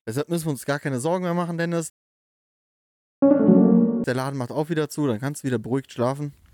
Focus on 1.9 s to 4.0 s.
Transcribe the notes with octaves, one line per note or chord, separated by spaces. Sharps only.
C#4
D4
A3
F#3
A#3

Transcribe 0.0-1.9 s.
Deshalb müssen wir uns gar keine Sorgen mehr machen, Dennis.